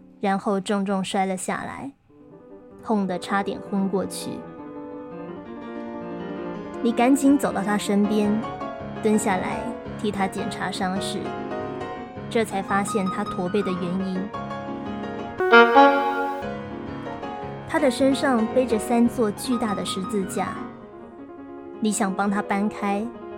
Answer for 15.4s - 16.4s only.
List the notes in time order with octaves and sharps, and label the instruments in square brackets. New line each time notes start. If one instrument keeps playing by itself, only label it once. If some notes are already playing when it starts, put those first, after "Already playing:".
Already playing: [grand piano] F#4
[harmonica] A#3
C#4